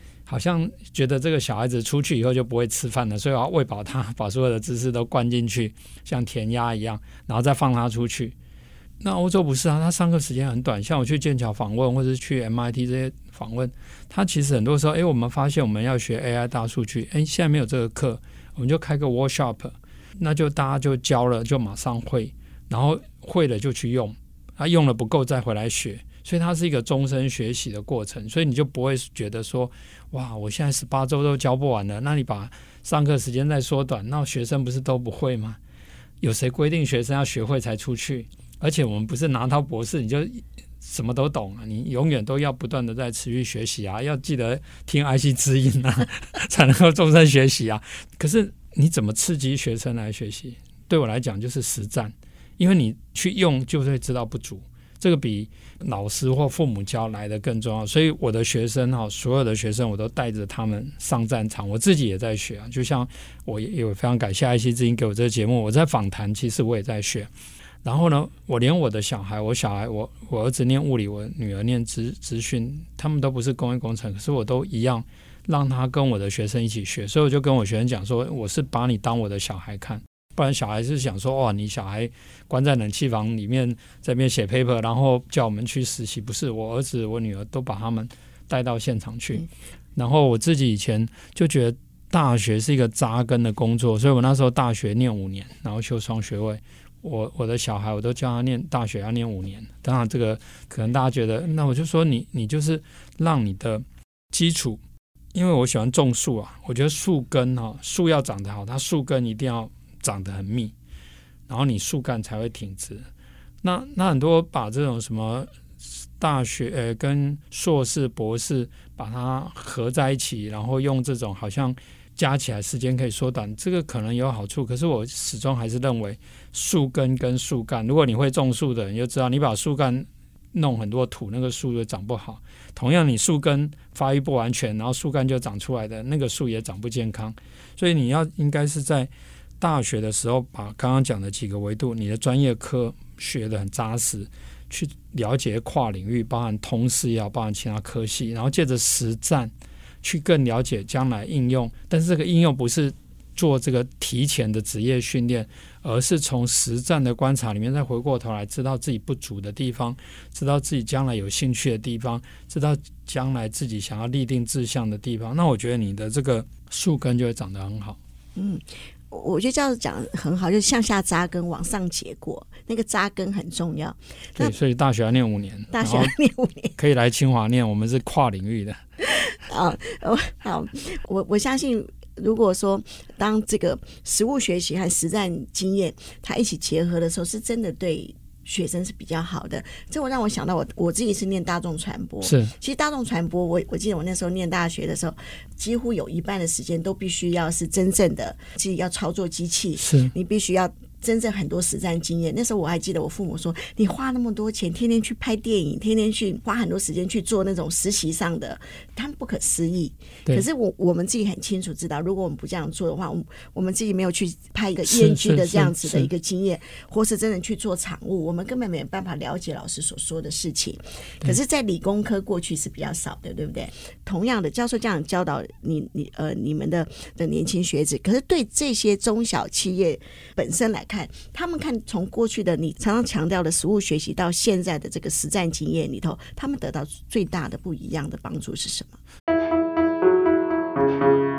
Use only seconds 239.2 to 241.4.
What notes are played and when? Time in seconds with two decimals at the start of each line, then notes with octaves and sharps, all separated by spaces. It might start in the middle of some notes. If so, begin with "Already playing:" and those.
239.28 E4
239.51 E4
239.77 E4
240.02 F#3
240.26 E4
240.50 E4
240.76 C#3
241.01 C#3